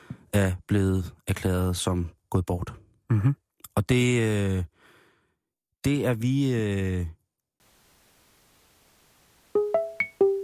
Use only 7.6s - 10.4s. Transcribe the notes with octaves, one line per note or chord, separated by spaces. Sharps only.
G#4
E5
C#7
G4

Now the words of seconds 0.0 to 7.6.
er blevet erklæret som gået bort. Mm-hmm. Og det, øh, det er vi, øh,